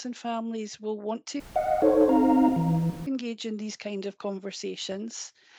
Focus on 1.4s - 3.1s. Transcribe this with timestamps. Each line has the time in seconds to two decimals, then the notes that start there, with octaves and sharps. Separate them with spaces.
1.56 D#5 F5 F#5
1.82 D#4 A4 C5 C#5
2.09 C4 D#4 F5 A#5
2.56 E3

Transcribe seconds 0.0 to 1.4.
and families will want to